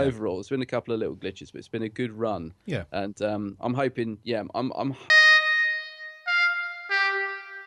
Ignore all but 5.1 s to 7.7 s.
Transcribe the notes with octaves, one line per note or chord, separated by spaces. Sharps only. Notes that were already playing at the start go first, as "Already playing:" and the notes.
Already playing: D#5
F5
G4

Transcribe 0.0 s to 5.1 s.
overall, there's been a couple of little glitches, but it's been a good run. Yeah. and um, I'm hoping. Yeah, I'm I'm